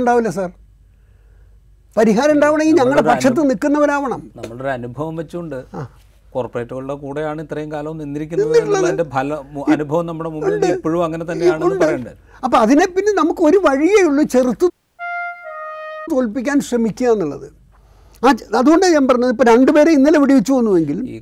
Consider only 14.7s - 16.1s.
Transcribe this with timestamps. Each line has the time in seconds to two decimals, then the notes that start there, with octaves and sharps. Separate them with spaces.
15.00 F5
15.46 D#5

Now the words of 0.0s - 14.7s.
ഉണ്ടാവില്ല സാർ. പരിഹാരം ഉണ്ടാവണമെങ്കിൽ ഞങ്ങളുടെ പക്ഷത്ത് നിൽക്കുന്നവരാവണം. നമ്മളുടെ അനുഭവം വെച്ചുകൊണ്ട് കോർപ്പറേറ്റുകളുടെ കൂടെയാണ് ഇത്രയും കാലം നിന്നിരിക്കുന്നത് എന്നുള്ളതിന്റെ ഫല അനുഭവം നമ്മുടെ മുമ്പിൽ ഇപ്പോഴും അങ്ങനെ തന്നെയാണെന്ന് പറയേണ്ടത് അപ്പോൾ അതിനെ പിന്നെ നമുക്ക് ഒരു വഴിയേ ഉള്ളൂ ചെറുത്ത്